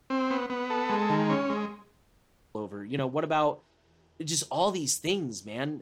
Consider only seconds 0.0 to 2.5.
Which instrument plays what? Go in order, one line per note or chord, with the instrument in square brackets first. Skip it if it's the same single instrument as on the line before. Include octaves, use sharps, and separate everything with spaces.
[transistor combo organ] C4
B3
B3
A4
G#3
D#3
C#4
G#3